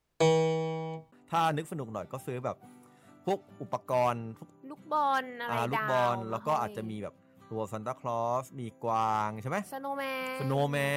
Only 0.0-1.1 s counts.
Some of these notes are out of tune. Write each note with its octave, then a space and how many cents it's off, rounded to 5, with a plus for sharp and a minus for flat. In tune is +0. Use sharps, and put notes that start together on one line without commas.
E3 -45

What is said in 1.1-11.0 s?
ถ้านึกสนุกหน่อยก็ซื้อแบบพวกอุปกรณ์พวกลูกบอลอะไรอ่าลูกบอลดาวแล้วก็อาจจะมีแบบตัวซันตาคลอสมีกวางใช่ไหมสโนว์แมนสโนว์แม